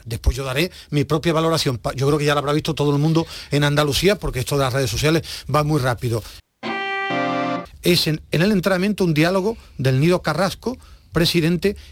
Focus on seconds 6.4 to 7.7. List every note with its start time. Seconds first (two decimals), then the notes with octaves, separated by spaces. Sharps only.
6.62 G4
7.10 C3 F3 D4